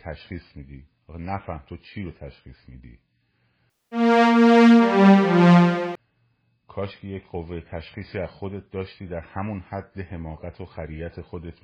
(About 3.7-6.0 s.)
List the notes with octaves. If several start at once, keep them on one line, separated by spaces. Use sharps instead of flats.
A#3
A#3
G3
F3